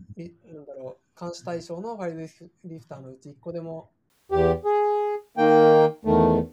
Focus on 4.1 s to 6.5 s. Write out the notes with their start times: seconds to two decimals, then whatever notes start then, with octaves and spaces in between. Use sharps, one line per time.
4.32 E2 G4
4.65 G#4
5.37 D#3 A#3 G5
6.05 E2 D#3 A3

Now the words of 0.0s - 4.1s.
リなんだろう、監視対象のファイルリフリフターのうち1個でも